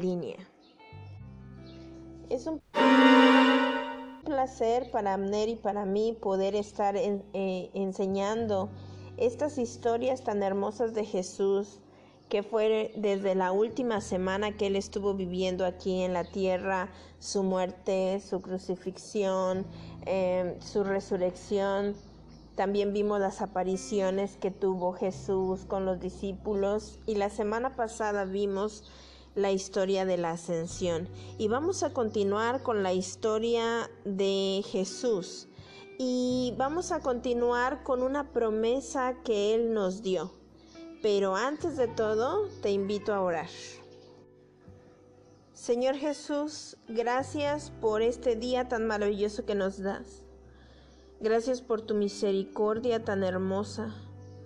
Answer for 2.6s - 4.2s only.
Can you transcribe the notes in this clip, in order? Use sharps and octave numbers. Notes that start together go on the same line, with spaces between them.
C4 C#4 A#4 B4 D5 A#5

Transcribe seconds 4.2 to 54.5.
placer para Amner y para mí poder estar en- eh, enseñando estas historias tan hermosas de Jesús que fue desde la última semana que él estuvo viviendo aquí en la tierra, su muerte, su crucifixión, eh, su resurrección. También vimos las apariciones que tuvo Jesús con los discípulos y la semana pasada vimos la historia de la ascensión. Y vamos a continuar con la historia de Jesús. Y vamos a continuar con una promesa que Él nos dio. Pero antes de todo, te invito a orar. Señor Jesús, gracias por este día tan maravilloso que nos das. Gracias por tu misericordia tan hermosa.